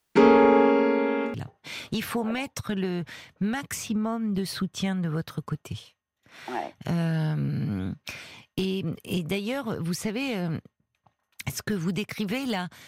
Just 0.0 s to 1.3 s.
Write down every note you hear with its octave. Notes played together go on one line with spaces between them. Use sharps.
A3 A#3 C#4 G#4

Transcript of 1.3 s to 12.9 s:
là. Il faut mettre le maximum de soutien de votre côté. Ouais. Euh, et, et d'ailleurs, vous savez, euh, ce que vous décrivez là,